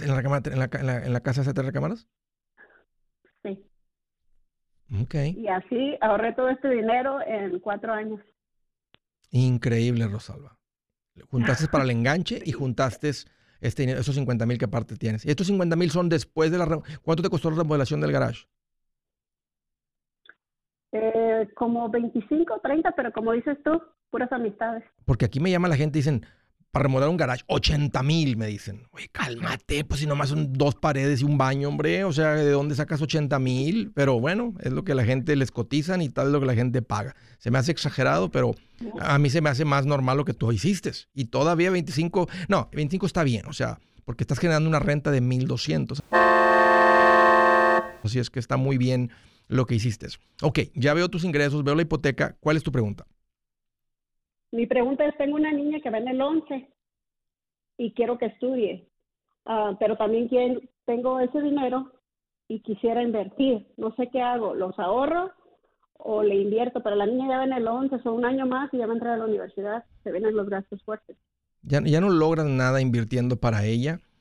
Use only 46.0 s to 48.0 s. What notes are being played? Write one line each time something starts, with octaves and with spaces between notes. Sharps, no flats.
A3 F4 F#4 C5 D#5 A5